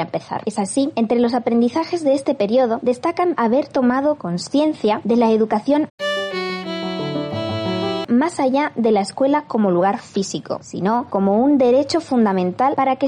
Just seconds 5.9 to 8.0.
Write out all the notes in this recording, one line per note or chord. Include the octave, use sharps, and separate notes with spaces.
G3 D5
G4
F#3 F#4
F#3
F#3 E4
F#3
D3
D4
A2 E4
A2
F#3
G4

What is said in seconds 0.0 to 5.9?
a empezar. Es así, entre los aprendizajes de este periodo destacan haber tomado conciencia de la educación